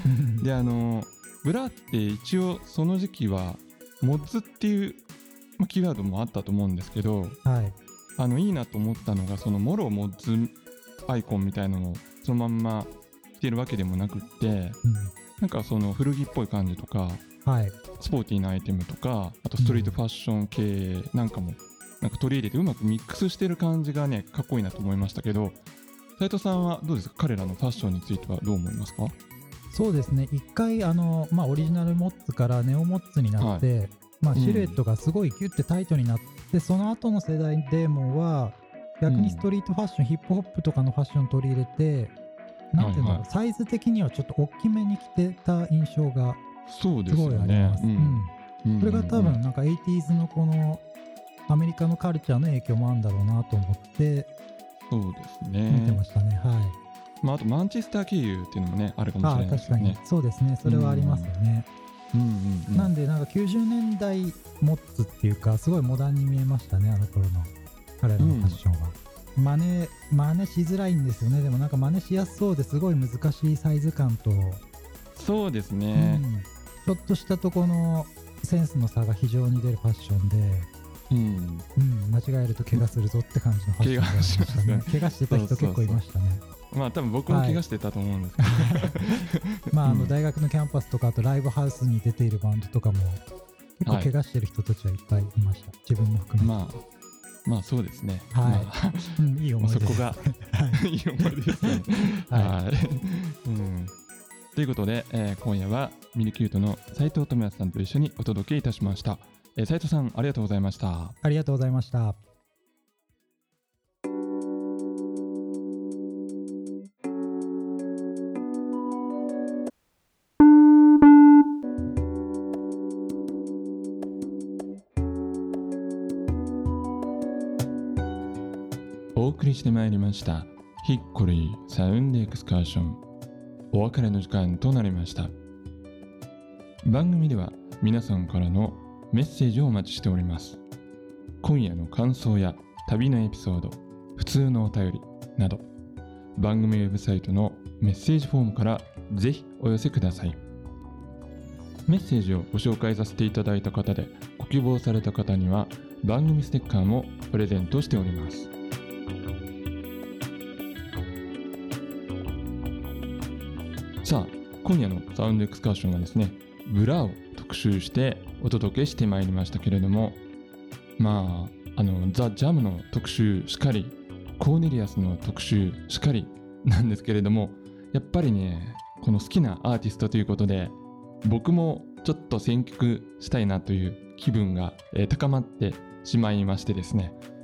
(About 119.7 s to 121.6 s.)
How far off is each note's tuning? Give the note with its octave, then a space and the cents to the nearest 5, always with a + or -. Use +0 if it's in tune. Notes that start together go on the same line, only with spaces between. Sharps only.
D4 +30
D4 -5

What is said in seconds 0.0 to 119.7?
であのブラって一応その時期はモッズっていう、まあ、キーワードもあったと思うんですけど、はい、あのいいなと思ったのがそのもろモッズアイコンみたいなのをそのまんま着てるわけでもなくって、うん、なんかその古着っぽい感じとか、はい、スポーティーなアイテムとかあとストリートファッション系なんかもなんか取り入れてうまくミックスしてる感じがねかっこいいなと思いましたけど斉藤さんはどうですか？彼らのファッションについてはどう思いますか？そうですね。一回あの、まあ、オリジナルモッツからネオモッツになって、はい、まあ、シルエットがすごいギュッてタイトになって、うん、その後の世代デーモンは逆にストリートファッション、うん、ヒップホップとかのファッション取り入れてなんていうの、はいはい、サイズ的にはちょっと大きめに着てた印象がすごいあります。これが多分なんか 80s のこの アメリカのカルチャーの影響もあるんだろうなと思ってそうですね。見てましたね。はい。まあ、あとマンチェスター経由っていうのもねあるかもしれないですね。そうですね。それはありますよね。うんうんうん、なんでなんか90年代 モッツっていうかすごいモダンに見えましたねあの頃の。彼らのファッションは。うん、真似真似しづらいんですよね。でもなんか真似しやすそうですごい難しいサイズ感と。そうですね、うん、ちょっとしたとこのセンスの差が非常に出るファッションで、うん、うん、間違えると怪我するぞって感じのファッションがありましたね。怪我してた人結構いましたね。まあ多分僕も怪我してたと思うんですけど、はい、まああの大学のキャンパスとかあとライブハウスに出ているバンドとかも結構怪我してる人たちはいっぱいいました、自分も含めて。まあまあそうですね。はい。まあ、うん、いい思い出 そこが、い、 い思い出ですね。はい。うん。ということで、えー、今夜はミニキュートの斉藤智也さんと一緒にお届けいたしました。えー、斉藤さん、ありがとうございました。ありがとうございました。